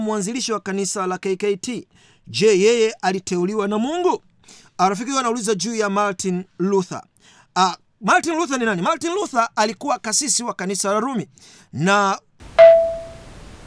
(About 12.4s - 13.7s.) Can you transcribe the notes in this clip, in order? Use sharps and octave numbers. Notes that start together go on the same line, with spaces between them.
E5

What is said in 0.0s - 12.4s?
mwanzilishi wa kanisa la kkt je yeye aliteuliwa na mungu? Uh, rafiki anauliza juu ya martin luther. A, martin luther ni nani? Martin luther alikuwa kasisi wa kanisa la rumi. Na